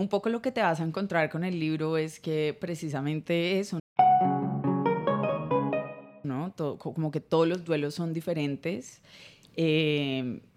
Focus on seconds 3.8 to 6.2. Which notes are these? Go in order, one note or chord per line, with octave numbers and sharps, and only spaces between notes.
C#2 F#5
C#3 F#3
C#2
C#3 F#3
D#2 A#4
C#3 G#3 C#5
D#5
D#2 C#5
C#3 G#3 B4
D#5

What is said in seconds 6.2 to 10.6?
¿no? Todo- como que todos los duelos son diferentes eh,